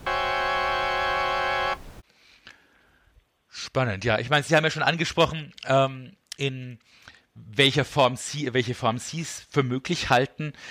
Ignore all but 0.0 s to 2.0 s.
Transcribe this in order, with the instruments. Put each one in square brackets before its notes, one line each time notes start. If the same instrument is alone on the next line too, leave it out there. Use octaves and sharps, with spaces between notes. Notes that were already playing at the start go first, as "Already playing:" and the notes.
[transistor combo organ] F#4 C5 C#5 E5 G5 G#5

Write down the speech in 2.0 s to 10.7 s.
Spannend, ja. Ich meine, Sie haben ja schon angesprochen, ähm, in welcher Form Sie, welche Form Sie es für möglich halten,